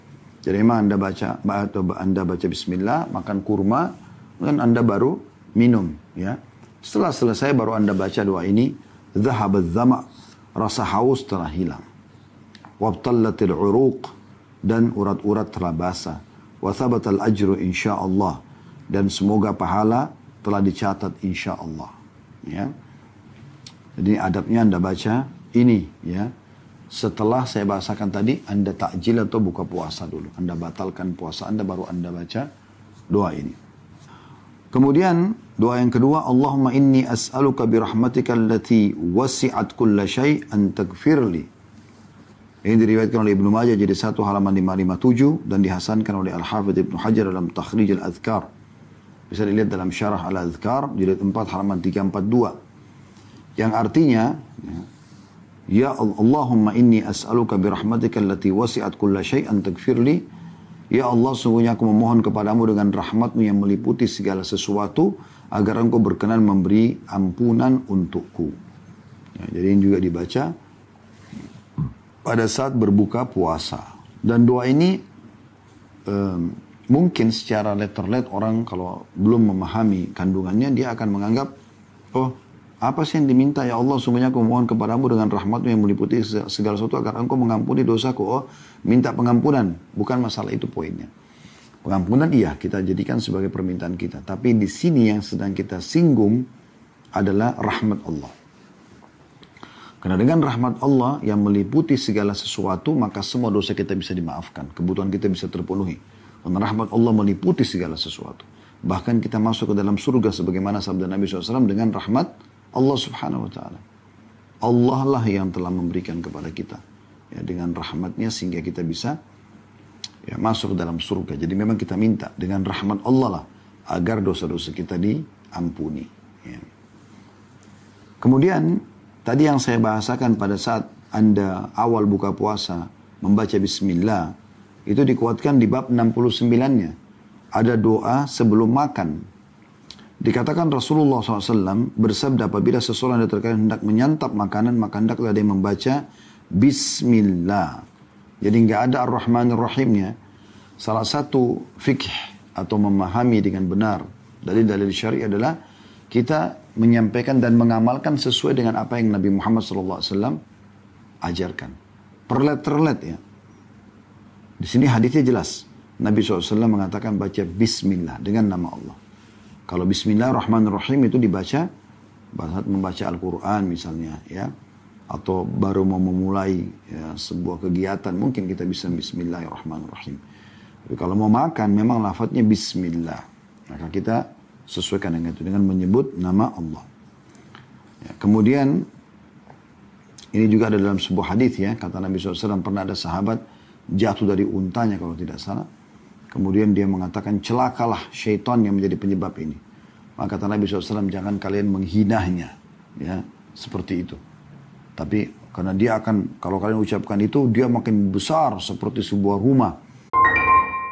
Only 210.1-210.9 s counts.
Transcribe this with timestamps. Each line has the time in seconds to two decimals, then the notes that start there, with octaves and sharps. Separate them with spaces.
210.13 C6
210.25 A#6
210.36 D7
210.47 C6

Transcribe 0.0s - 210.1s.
Jadi memang anda baca atau anda baca Bismillah makan kurma dan anda baru minum ya. Setelah selesai baru anda baca doa ini. Zahabat zama rasa haus telah hilang. Wabtallatil uruq dan urat-urat telah basah. Wathabatal ajru insyaallah dan semoga pahala telah dicatat insya Allah. Ya. Jadi adabnya anda baca ini ya. Setelah saya bahasakan tadi, anda takjil atau buka puasa dulu. Anda batalkan puasa anda baru anda baca doa ini. Kemudian doa yang kedua, Allahumma inni as'aluka birahmatika allati wasi'at kulla syai' an tagfirli. Ini diriwayatkan oleh Ibnu Majah jadi satu halaman 557 dan dihasankan oleh Al-Hafidh Ibnu Hajar dalam Takhrij Al-Adhkar. Bisa dilihat dalam syarah Al-Adhkar, jilid 4 halaman 342. Yang artinya, ya, Allahumma inni as'aluka birahmatika allati wasi'at kulla syai'an tagfirli. Ya Allah, sungguhnya aku memohon kepadamu dengan rahmatmu yang meliputi segala sesuatu, agar engkau berkenan memberi ampunan untukku. Ya, jadi ini juga dibaca pada saat berbuka puasa. Dan doa ini um, mungkin secara letter-let orang kalau belum memahami kandungannya dia akan menganggap oh apa sih yang diminta? Ya Allah sungguhnya aku mohon kepadamu dengan rahmatmu yang meliputi segala sesuatu agar engkau mengampuni dosaku. Oh minta pengampunan. Bukan masalah itu poinnya. Pengampunan iya kita jadikan sebagai permintaan kita. Tapi di sini yang sedang kita singgung adalah rahmat Allah. Karena dengan rahmat Allah yang meliputi segala sesuatu maka semua dosa kita bisa dimaafkan. Kebutuhan kita bisa terpenuhi. Dan rahmat Allah meliputi segala sesuatu. Bahkan kita masuk ke dalam surga sebagaimana sabda Nabi SAW dengan rahmat Allah subhanahu wa ta'ala. Allah lah yang telah memberikan kepada kita. Ya, dengan rahmatnya sehingga kita bisa ya, masuk dalam surga. Jadi memang kita minta dengan rahmat Allah lah agar dosa-dosa kita diampuni. Ya. Kemudian tadi yang saya bahasakan pada saat Anda awal buka puasa membaca bismillah itu dikuatkan di bab 69-nya. Ada doa sebelum makan. Dikatakan Rasulullah SAW bersabda apabila seseorang terkait hendak menyantap makanan, maka hendaklah dia membaca Bismillah. Jadi nggak ada Ar-Rahman Ar-Rahimnya. Salah satu fikih atau memahami dengan benar dari dalil syariah adalah kita menyampaikan dan mengamalkan sesuai dengan apa yang Nabi Muhammad SAW ajarkan. Perlet-perlet ya. Di sini hadisnya jelas. Nabi SAW mengatakan baca Bismillah dengan nama Allah. Kalau Bismillahirrahmanirrahim itu dibaca saat membaca Al-Quran misalnya ya. Atau baru mau memulai ya, sebuah kegiatan mungkin kita bisa Bismillahirrahmanirrahim. Tapi kalau mau makan memang lafadznya Bismillah. Maka kita sesuaikan dengan itu dengan menyebut nama Allah. Ya, kemudian ini juga ada dalam sebuah hadis ya kata Nabi SAW pernah ada sahabat jatuh dari untanya kalau tidak salah. Kemudian dia mengatakan celakalah syaitan yang menjadi penyebab ini. Maka kata Nabi SAW jangan kalian menghinanya. Ya, seperti itu. Tapi karena dia akan, kalau kalian ucapkan itu, dia makin besar seperti sebuah rumah.